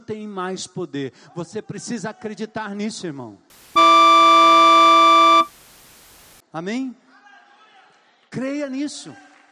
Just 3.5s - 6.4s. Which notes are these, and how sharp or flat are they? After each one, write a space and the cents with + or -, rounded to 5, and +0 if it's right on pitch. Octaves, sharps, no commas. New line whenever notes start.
E4 +0 D6 +0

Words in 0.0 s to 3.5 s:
têm mais poder. Você precisa acreditar nisso, irmão.